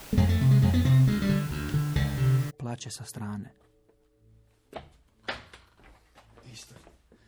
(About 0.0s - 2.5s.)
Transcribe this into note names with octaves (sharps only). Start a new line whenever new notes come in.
A3
F2 G#3
A3
C3
G#3
F2 G#3
B3
C3 C4
D2 G#3
G3
D3
D2
D3
C#2 D3
C3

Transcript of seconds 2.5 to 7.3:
plače sa strane. Isto.